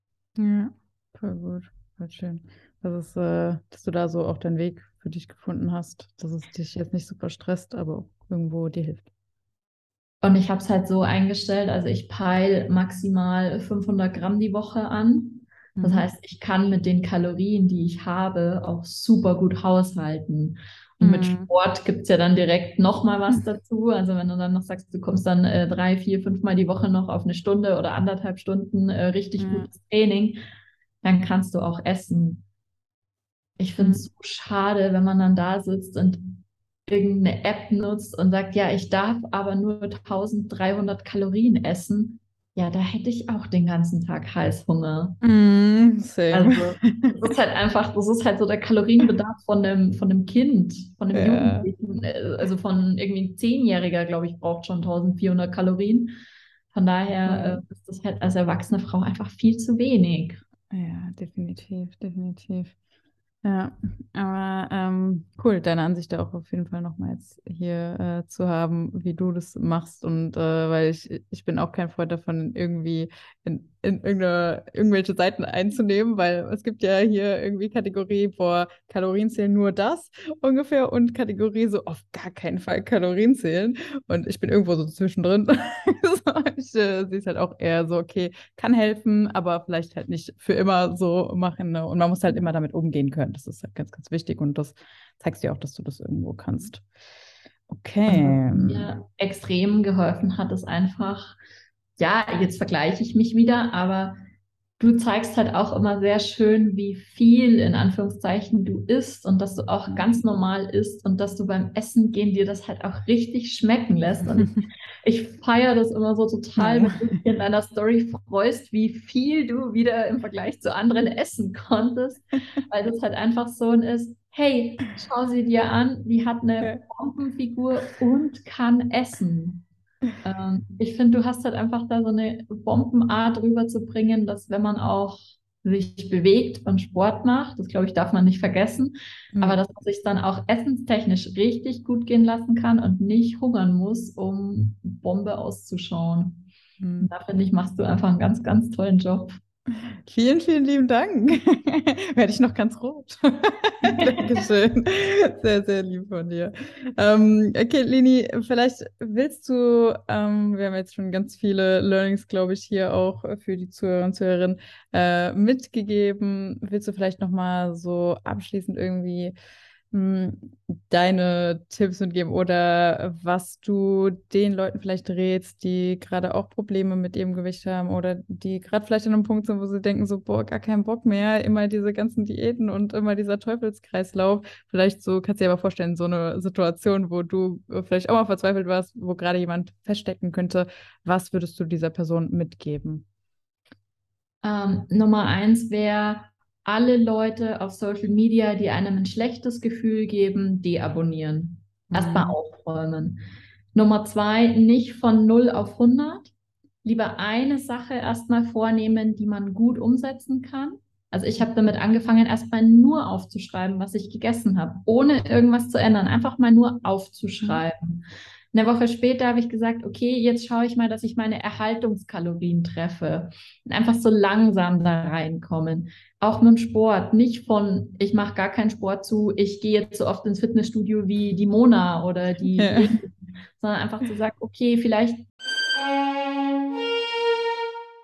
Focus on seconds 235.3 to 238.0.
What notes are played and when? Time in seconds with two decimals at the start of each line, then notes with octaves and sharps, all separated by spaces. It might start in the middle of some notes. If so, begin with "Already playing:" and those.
235.43 G6
235.80 C#4
236.73 A#4